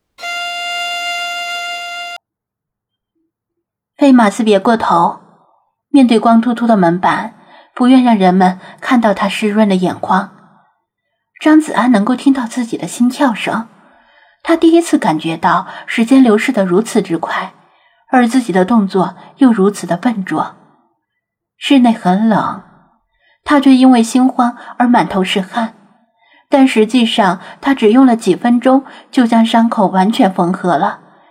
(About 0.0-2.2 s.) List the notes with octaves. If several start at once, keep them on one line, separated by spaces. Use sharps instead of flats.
F5